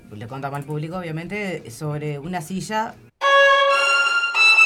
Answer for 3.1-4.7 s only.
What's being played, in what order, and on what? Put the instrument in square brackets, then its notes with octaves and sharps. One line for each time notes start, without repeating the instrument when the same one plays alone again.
[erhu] C#5
F6
E6